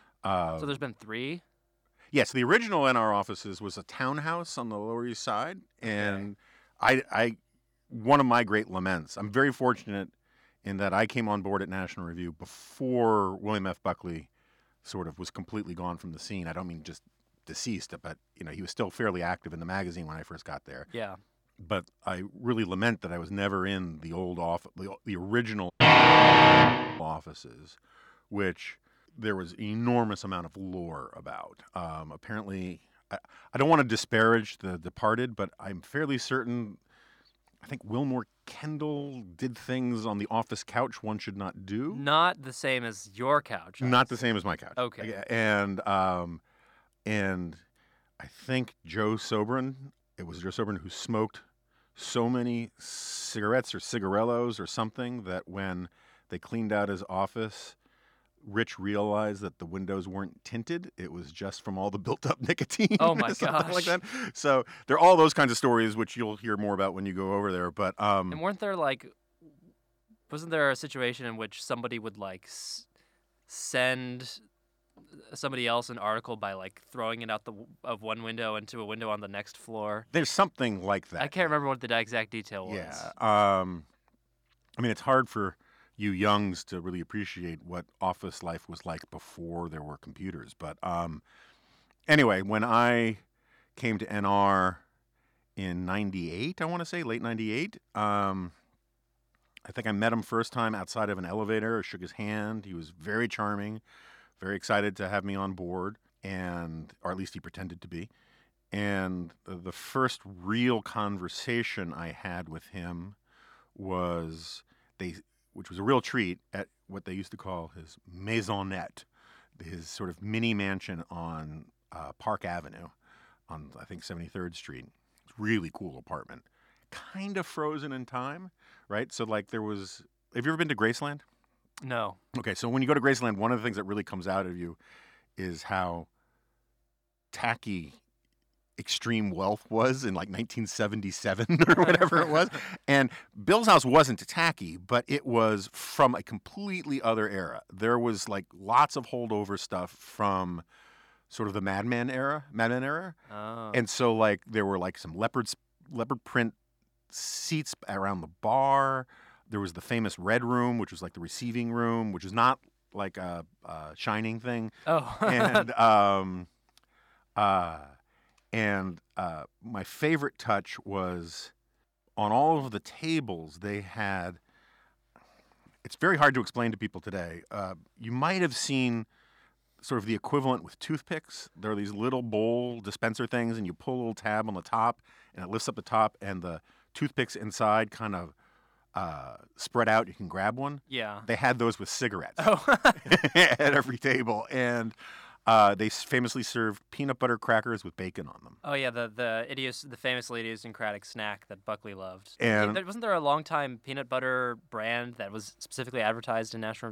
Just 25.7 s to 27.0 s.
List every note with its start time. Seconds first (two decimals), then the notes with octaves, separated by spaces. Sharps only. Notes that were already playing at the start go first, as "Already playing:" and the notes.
25.81 B2 D#3